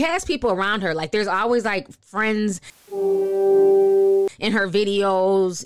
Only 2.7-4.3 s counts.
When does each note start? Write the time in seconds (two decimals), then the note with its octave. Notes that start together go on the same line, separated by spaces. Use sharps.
2.90 D#2 D#3 F#3 G3 G4
3.45 D#2 D3 F3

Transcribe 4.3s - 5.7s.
in her videos,